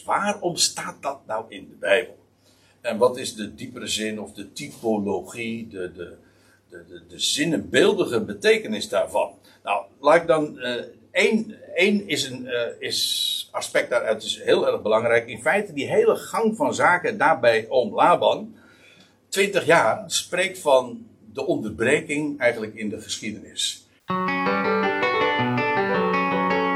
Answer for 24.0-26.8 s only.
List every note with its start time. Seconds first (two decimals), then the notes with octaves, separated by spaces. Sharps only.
24.10 F#3
24.28 C#4
24.46 G3 B4
24.64 G3 A4
24.83 D4 G4
25.02 F#4 B4
25.14 A4
25.21 D4 B4
25.39 B2
25.58 D4 A4
25.77 G3 G4
25.89 B4
25.94 F#3 A4
26.14 C#4
26.31 F#3 B4
26.50 C#4 A4